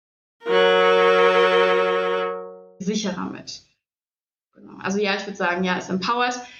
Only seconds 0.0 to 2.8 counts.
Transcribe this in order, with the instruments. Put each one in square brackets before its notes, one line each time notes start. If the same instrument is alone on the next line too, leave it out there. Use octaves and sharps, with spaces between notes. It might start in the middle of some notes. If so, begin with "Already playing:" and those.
[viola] F#3 A#4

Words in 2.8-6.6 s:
sicherer mit. Genau. Also ja, ich würde sagen, ja, es empowert,